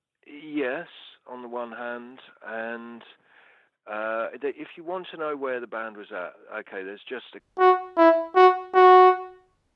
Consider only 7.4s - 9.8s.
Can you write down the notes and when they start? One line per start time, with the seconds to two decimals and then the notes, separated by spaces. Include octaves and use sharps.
7.59 F#4
7.97 E4
8.36 F#4
8.75 F#4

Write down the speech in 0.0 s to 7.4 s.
Yes, on the one hand, and uh, if you want to know where the band was at, okay, there's just a